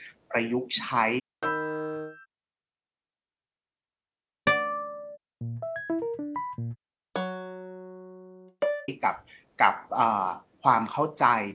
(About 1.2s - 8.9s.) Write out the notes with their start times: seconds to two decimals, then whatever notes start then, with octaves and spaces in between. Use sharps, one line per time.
1.43 D#3 B5 E6 G6
4.47 D5
5.41 A#2
5.62 E5
5.76 G#6
5.90 E4
6.02 A#4
6.19 D4
6.36 B5
6.58 A#2
7.16 F#3
8.62 D5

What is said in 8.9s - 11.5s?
กับกับความเข้าใจ